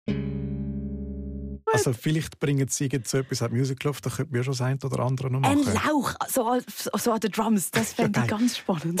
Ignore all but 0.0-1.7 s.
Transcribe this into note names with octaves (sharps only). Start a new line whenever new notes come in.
C#2 C#3 G3 G#3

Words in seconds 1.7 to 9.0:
Also vielleicht bringen sie jetzt so etwas an Music Love, da könnte mir schon sein oder andere noch machen. Ein Lauch, so, so an den Drums, das fände ja, ich ganz spannend.